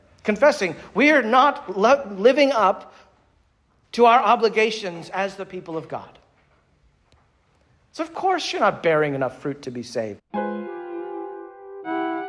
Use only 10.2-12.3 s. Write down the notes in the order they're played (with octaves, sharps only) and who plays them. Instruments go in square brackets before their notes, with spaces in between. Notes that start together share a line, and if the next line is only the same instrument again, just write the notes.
[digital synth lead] G#3 [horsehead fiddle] F4 [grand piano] B4 C5 G#5
[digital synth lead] G4
[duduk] E4 [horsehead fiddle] G4 F#5